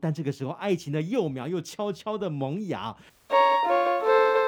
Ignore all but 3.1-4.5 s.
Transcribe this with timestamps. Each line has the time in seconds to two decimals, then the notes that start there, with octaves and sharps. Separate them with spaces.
3.31 C#5 A#5
3.66 F4 C#5
4.02 A4 C5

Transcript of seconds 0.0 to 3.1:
但这个时候，爱情的幼苗又悄悄的萌芽，